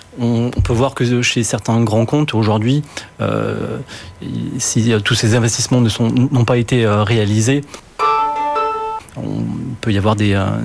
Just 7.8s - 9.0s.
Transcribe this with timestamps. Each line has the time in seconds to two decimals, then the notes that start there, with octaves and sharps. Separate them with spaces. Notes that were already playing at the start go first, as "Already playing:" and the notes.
7.99 A4 D6
8.18 D4
8.36 D4
8.55 A4 E6
8.74 A4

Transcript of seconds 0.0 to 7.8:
on, peut voir que chez certains grands comptes aujourd'hui, euh, si tous ces investissements n'ont pas été euh, réalisés,